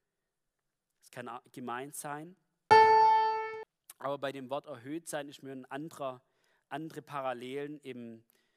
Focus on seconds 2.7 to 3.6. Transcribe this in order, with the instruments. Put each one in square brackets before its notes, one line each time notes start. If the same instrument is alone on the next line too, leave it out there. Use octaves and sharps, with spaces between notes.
[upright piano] A4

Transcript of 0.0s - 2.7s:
Es kann gemeint sein,